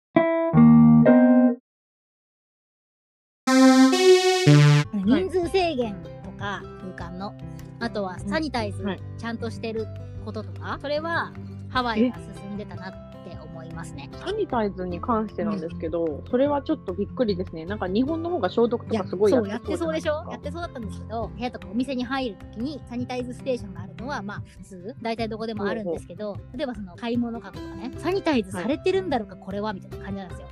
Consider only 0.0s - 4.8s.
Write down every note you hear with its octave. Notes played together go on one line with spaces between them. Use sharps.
E4
D#2 A#3
B3 C4 A#4 C5 D#5
C4
F#4
D3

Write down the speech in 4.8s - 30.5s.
はい。人数制限とか、空間の。あとはサニタイズはい。ちゃんとしてることとか、それはハワイが進んでたなって思いますね。サニタイズに関してなんですけど、それはちょっとびっくりですね。なんか日本の方が消毒いや、とかすごいそう、やってそうでしょ？やってそうだったんですけど、部屋とかお店に入るときにサニタイズステーションがあるのは、まあ普通、大体どこでもあるんですけど、例えばその買い物かごとかね、サニタイズされてるんだろうか、これはみたいな感じなんですよ。